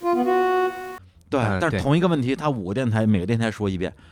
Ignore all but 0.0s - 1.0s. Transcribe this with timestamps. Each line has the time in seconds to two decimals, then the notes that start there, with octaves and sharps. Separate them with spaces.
0.03 F4
0.14 B3
0.25 F#4